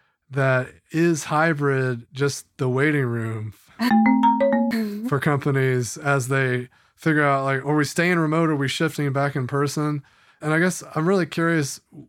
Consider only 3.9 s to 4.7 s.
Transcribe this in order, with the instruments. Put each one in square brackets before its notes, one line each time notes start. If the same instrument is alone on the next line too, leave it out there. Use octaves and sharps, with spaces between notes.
[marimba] A3
C4
A#5
C#5
A#3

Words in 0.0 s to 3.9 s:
that is hybrid just the waiting room